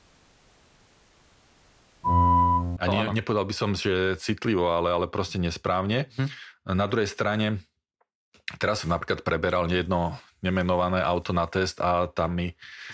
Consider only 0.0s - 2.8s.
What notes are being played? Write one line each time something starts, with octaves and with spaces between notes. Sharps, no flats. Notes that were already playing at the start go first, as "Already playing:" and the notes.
F2 B5